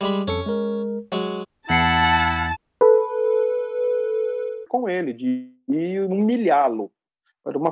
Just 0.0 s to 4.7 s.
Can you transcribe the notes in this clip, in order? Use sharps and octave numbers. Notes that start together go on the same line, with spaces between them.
G3 G#3 B5
F2 C#4 A4 C#7
G#3 A#4
F#3 G#3 F#5
E2 E4 F#5 A5 C7 C#7
A4 B4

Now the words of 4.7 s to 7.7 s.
com ele, de humilhá-lo. Era uma